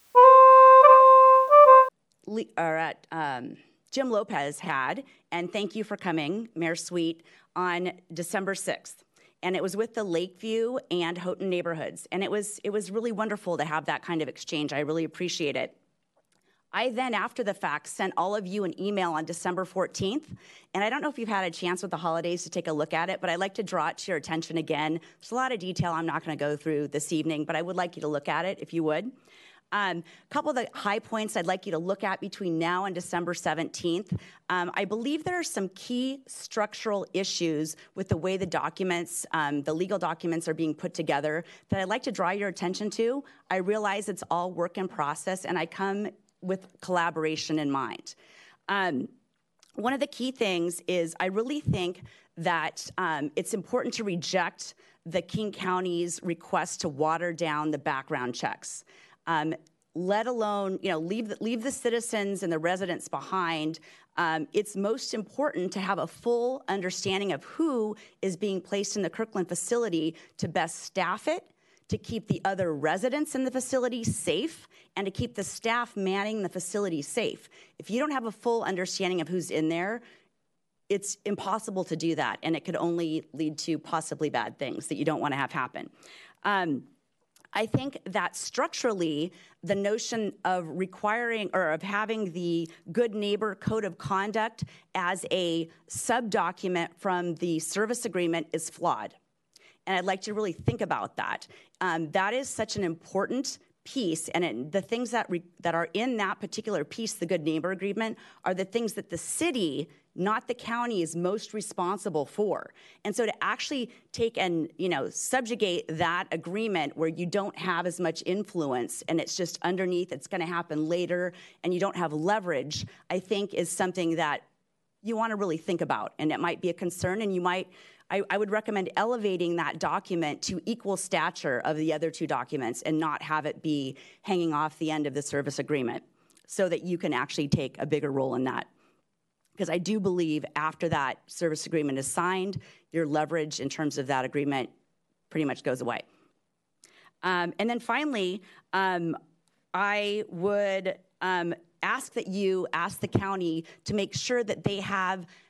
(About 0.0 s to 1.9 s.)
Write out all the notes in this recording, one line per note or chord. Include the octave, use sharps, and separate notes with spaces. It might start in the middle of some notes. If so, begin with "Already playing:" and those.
B4
C5
D5
C5
D5
C5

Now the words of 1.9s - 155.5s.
or at um, Jim Lopez had, and thank you for coming, Mayor Sweet, on December 6th. And it was with the Lakeview and Houghton neighborhoods. And it was, it was really wonderful to have that kind of exchange. I really appreciate it. I then, after the fact, sent all of you an email on December 14th. And I don't know if you've had a chance with the holidays to take a look at it, but I'd like to draw it to your attention again. There's a lot of detail I'm not going to go through this evening, but I would like you to look at it if you would. A um, couple of the high points I'd like you to look at between now and December 17th. Um, I believe there are some key structural issues with the way the documents, um, the legal documents are being put together that I'd like to draw your attention to. I realize it's all work in process and I come with collaboration in mind. Um, one of the key things is I really think that um, it's important to reject the King County's request to water down the background checks. Um, let alone, you know, leave the, leave the citizens and the residents behind. Um, it's most important to have a full understanding of who is being placed in the Kirkland facility to best staff it to keep the other residents in the facility safe and to keep the staff manning the facility safe. If you don't have a full understanding of who's in there, it's impossible to do that, and it could only lead to possibly bad things that you don't want to have happen. Um, I think that structurally, the notion of requiring or of having the good neighbor code of conduct as a sub document from the service agreement is flawed and I'd like to really think about that. Um, that is such an important piece, and it, the things that re, that are in that particular piece, the Good Neighbor Agreement, are the things that the city, not the county, is most responsible for. And so, to actually take and you know subjugate that agreement where you don't have as much influence, and it's just underneath, it's going to happen later, and you don't have leverage, I think is something that you want to really think about, and it might be a concern, and you might I, I, would recommend elevating that document to equal stature of the other two documents and not have it be hanging off the end of the service agreement so that you can actually take a bigger role in that. Because I do believe after that service agreement is signed, your leverage in terms of that agreement pretty much goes away. Um, and then finally, um, I would um, ask that you ask the county to make sure that they have